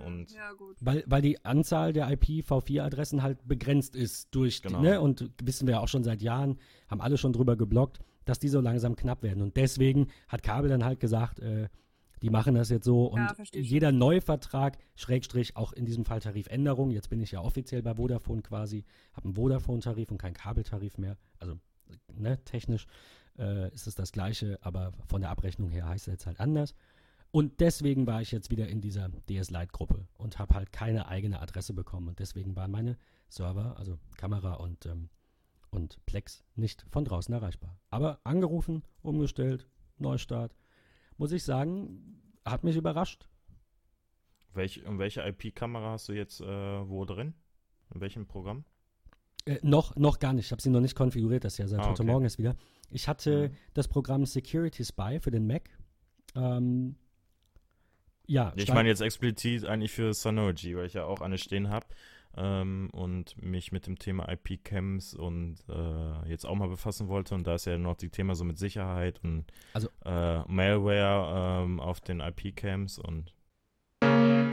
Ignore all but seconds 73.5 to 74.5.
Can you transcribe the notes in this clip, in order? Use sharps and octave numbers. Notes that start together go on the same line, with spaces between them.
C#3 A#3 C#4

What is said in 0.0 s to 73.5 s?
Und Ja, gut. Weil, weil die Anzahl der IPv4-Adressen halt begrenzt ist durch, Genau. die, ne, und wissen wir ja auch schon seit Jahren, haben alle schon drüber geblockt, dass die so langsam knapp werden. Und deswegen hat Kabel dann halt gesagt, äh, die machen das jetzt so und Ja, jeder Neuvertrag, Schrägstrich, auch in diesem Fall Tarifänderung, jetzt bin ich ja offiziell bei Vodafone quasi, habe einen Vodafone-Tarif und keinen Kabeltarif mehr, also ne, technisch äh, ist es das gleiche, aber von der Abrechnung her heißt es jetzt halt anders. Und deswegen war ich jetzt wieder in dieser DS Lite-Gruppe und habe halt keine eigene Adresse bekommen. Und deswegen waren meine Server, also Kamera und, ähm, und Plex, nicht von draußen erreichbar. Aber angerufen, umgestellt, Neustart. Muss ich sagen, hat mich überrascht. welch, und welche IP-Kamera hast du jetzt äh, wo drin? In welchem Programm? Äh, noch, noch gar nicht. Ich habe sie noch nicht konfiguriert, das ja seit Ah, heute okay. Morgen ist wieder. Ich hatte Mhm. das Programm Security Spy für den Mac. Ähm, ja, Ich meine jetzt explizit eigentlich für Synology, weil ich ja auch eine stehen habe ähm, und mich mit dem Thema IP-Cams und äh, jetzt auch mal befassen wollte. Und da ist ja noch die Thema so mit Sicherheit und Also- äh, Malware ähm, auf den IP-Cams und